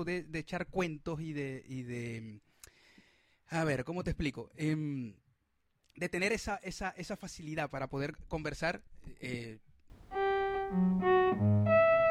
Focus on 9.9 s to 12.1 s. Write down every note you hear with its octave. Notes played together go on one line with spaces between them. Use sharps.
G4
F#3
F#4
G#2
E5